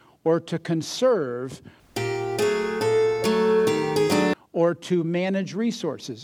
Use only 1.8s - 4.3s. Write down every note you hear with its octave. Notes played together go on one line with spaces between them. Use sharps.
A#2 G4
F#3 A3 G#4
A#2 A4
F#3 A3
D#3 G4
G#4
F#3 A3 D4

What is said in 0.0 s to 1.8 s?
or to conserve